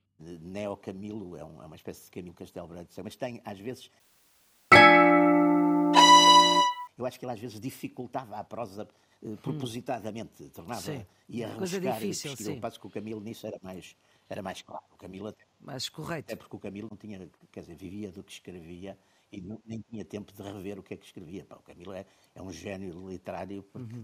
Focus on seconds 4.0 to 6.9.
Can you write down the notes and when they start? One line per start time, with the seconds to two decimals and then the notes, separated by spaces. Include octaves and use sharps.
4.72 F3 D4 G#5 E6 B6 C#7
5.96 B5